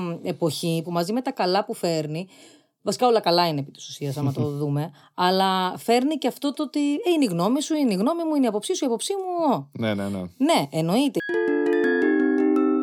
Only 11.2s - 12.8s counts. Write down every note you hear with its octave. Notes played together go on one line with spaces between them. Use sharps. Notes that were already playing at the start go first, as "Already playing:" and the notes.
Already playing: G#6
F4 A4
D4
F4 A4
A6
C4 G#6
D#4 G4
C4
D#4 G4
C4 E6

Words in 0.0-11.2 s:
εποχή που μαζί με τα καλά που φέρνει, Βασικά όλα καλά είναι επί της ουσίας, άμα το δούμε. Αλλά φέρνει και αυτό το ότι ε, είναι η γνώμη σου, είναι η γνώμη μου, είναι η απόψη σου, η απόψη μου. Ναι, ναι, ναι. Ναι, εννοείται.